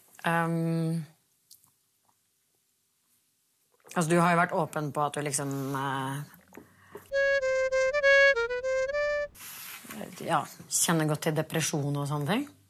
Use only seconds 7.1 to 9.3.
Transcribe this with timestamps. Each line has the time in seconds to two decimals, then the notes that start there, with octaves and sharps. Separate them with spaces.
7.12 C#5
7.41 C5
7.71 C5
7.92 D5
8.02 C#5
8.35 A#4
8.49 B4
8.62 C5
8.87 C#5
8.92 D5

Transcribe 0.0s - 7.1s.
um, Altså, du har jo vært åpen på at du liksom uh,